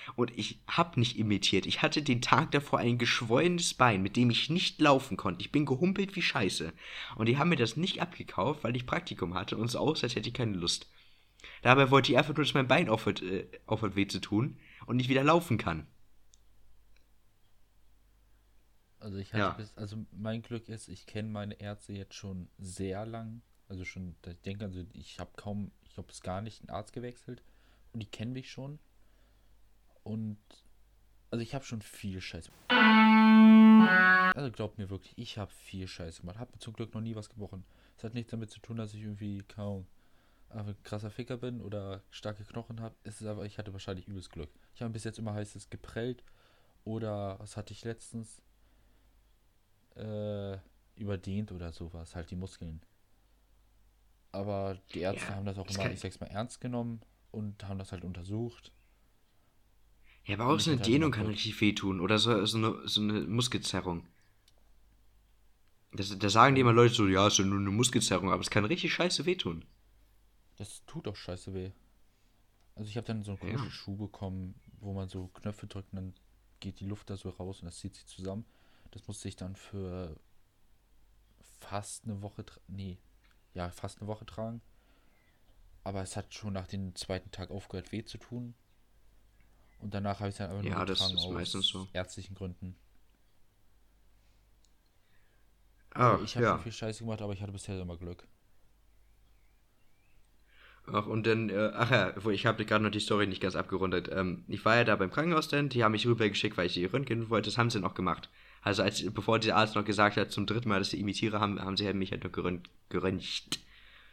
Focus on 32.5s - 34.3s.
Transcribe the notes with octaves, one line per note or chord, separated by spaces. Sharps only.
B3
A3
F#3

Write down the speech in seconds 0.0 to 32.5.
Und ich hab nicht imitiert. Ich hatte den Tag davor ein geschwollenes Bein, mit dem ich nicht laufen konnte. Ich bin gehumpelt wie Scheiße. Und die haben mir das nicht abgekauft, weil ich Praktikum hatte und so aus, als hätte ich keine Lust. Dabei wollte ich einfach nur, dass mein Bein aufhört, äh, aufhört weh zu tun und ich wieder laufen kann. Also ich hatte ja. bis, also mein Glück ist, ich kenne meine Ärzte jetzt schon sehr lang. Also schon, ich denke, also ich habe kaum ich glaube, es gar nicht einen Arzt gewechselt. Und die kennen mich schon. Und also ich habe schon viel Scheiße.